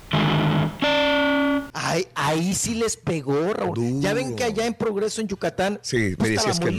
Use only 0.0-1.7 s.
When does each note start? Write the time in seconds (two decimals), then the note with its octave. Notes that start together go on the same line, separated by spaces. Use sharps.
0.13 D3 D#3 G#3 F#4
0.82 C#4 D5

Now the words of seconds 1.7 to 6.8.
Ahí, ahí sí les pegó, Raúl. Ya ven que allá en Progreso, en Yucatán, Sí, no me estaba muy que no.